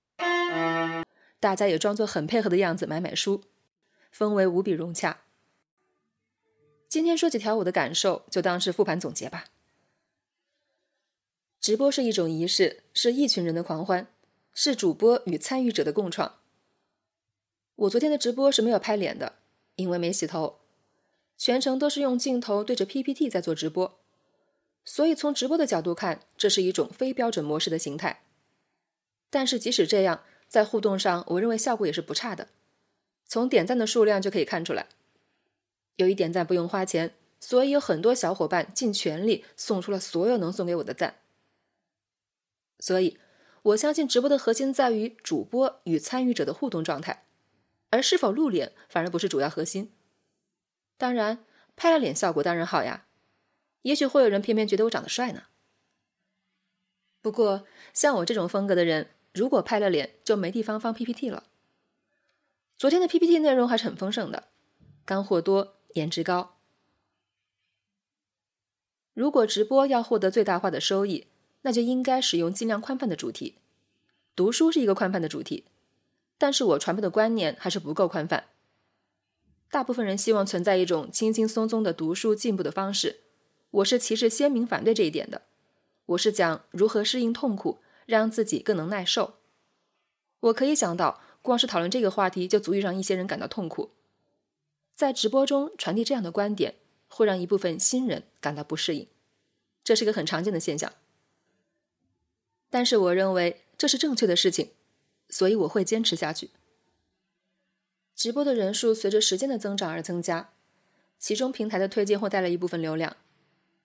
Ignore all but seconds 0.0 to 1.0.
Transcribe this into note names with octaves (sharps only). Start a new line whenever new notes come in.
F4
E3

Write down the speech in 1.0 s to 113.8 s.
大家也装作很配合的样子买买书。氛围无比融洽。今天说几条我的感受，就当是复盘总结吧。直播是一种仪式，是一群人的狂欢，是主播与参与者的共创。我昨天的直播是没有拍脸的，因为没洗头，全程都是用镜头对着 PPT 在做直播，所以从直播的角度看，这是一种非标准模式的形态。但是即使这样，在互动上，我认为效果也是不差的。从点赞的数量就可以看出来，由于点赞不用花钱，所以有很多小伙伴尽全力送出了所有能送给我的赞。所以，我相信直播的核心在于主播与参与者的互动状态，而是否露脸反而不是主要核心。当然，拍了脸效果当然好呀，也许会有人偏偏觉得我长得帅呢。不过，像我这种风格的人，如果拍了脸，就没地方放 PPT 了。昨天的 PPT 内容还是很丰盛的，干货多，颜值高。如果直播要获得最大化的收益，那就应该使用尽量宽泛的主题。读书是一个宽泛的主题，但是我传播的观念还是不够宽泛。大部分人希望存在一种轻轻松松的读书进步的方式，我是旗帜鲜明反对这一点的。我是讲如何适应痛苦，让自己更能耐受。我可以想到。光是讨论这个话题，就足以让一些人感到痛苦。在直播中传递这样的观点，会让一部分新人感到不适应，这是个很常见的现象。但是我认为这是正确的事情，所以我会坚持下去。直播的人数随着时间的增长而增加，其中平台的推荐会带来一部分流量。